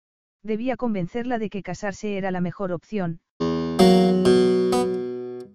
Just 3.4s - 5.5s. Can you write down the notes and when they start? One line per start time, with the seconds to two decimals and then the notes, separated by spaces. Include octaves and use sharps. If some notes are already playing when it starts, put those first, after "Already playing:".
Already playing: E2
3.79 F#3 A#3
4.25 B2
4.73 B3